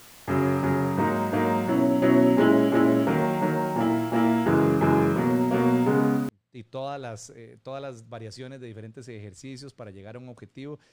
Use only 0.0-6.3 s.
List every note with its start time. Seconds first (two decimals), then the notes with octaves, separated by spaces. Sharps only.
0.28 F#2 C#3 F#3
0.63 F#2 C#3 F#3
0.97 G#2 F#3 A#3 D#4
1.32 G#2 F#3 A#3 D#4
1.67 B2 F#3 C#4 E4
2.02 B2 F#3 C#4 E4
2.37 A#2 G#3 C#4 E4
2.72 A#2 G#3 C#4 E4
3.07 D#3 F#3 A#3
3.41 D#3 F#3 A#3
3.76 A#2 A#3 E4
4.12 A#2 A#3 E4
4.46 F#2 C#3 E3 G#3
4.81 F#2 C#3 E3 G#3
5.16 B2 F#3 A#3
5.51 B2 F#3 A#3
5.86 C#3 G#3 B3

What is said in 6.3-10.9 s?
y todas las, eh, todas las variaciones de diferentes ejercicios para llegar a un objetivo